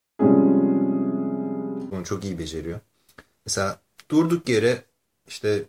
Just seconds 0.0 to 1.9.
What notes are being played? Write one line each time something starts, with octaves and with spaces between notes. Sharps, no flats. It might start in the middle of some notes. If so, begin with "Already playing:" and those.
C3 F3 G3 G#3 C#4 G#4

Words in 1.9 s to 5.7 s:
bunu çok iyi beceriyor. Mesela durduk yere işte